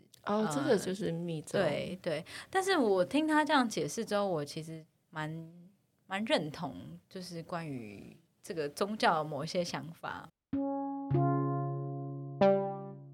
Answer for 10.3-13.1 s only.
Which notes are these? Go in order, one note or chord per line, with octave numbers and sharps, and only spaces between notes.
C#4
C#3 F4
G3